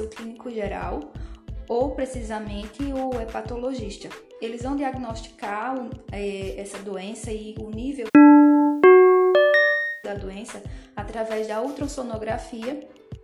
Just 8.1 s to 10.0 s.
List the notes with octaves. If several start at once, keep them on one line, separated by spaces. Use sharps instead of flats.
D4
F#4
D5
A#6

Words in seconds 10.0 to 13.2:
da doença através da ultrassonografia